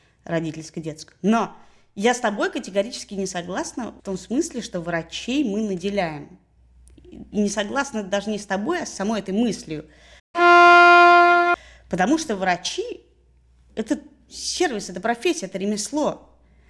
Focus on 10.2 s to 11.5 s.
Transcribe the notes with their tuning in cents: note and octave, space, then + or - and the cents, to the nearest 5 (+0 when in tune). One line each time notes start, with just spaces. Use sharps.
F4 +0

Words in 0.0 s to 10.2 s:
родительско-детскую. Но я с тобой категорически не согласна в том смысле, что врачей мы наделяем. Не согласна даже не с тобой, а с самой этой мыслью.